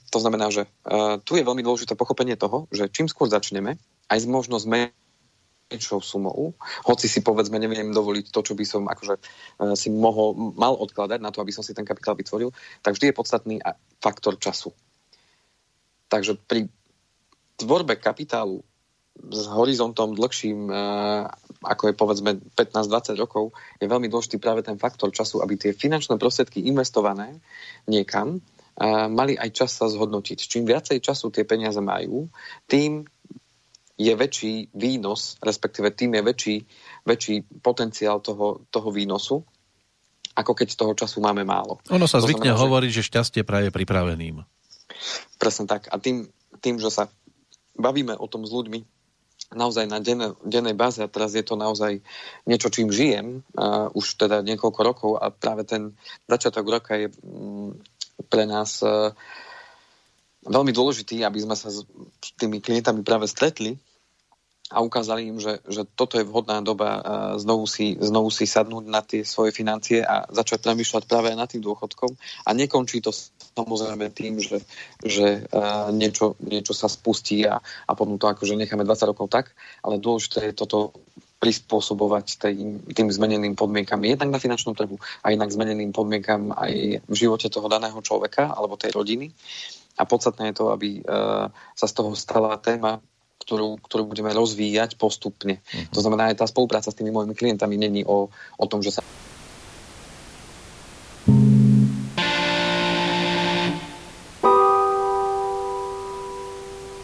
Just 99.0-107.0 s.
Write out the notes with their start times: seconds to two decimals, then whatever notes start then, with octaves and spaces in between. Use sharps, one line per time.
101.28 C3 G#3
102.18 F3 D4
104.43 G4 B4 D6 D#6